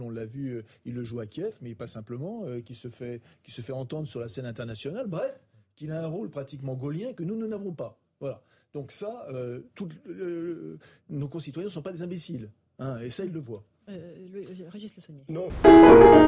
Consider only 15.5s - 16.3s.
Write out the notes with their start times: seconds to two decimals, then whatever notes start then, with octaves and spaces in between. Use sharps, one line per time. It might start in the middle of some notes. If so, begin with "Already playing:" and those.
15.64 E4 G#4
15.83 B4
15.88 A#2 F#4 A#4
16.01 G#4
16.12 D#4